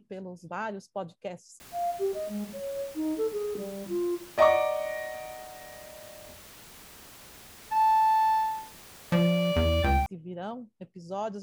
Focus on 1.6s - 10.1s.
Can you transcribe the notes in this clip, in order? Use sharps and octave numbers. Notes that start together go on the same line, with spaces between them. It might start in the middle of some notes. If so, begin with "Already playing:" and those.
F5
G4
D#5
G#3
C#5
D#4
A4
G#4
G3
F4
D5 D#5 F#5 A#5 C#6 D6
A5
F3 D5
E2
C#2 G5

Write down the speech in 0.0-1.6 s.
pelos vários podcasts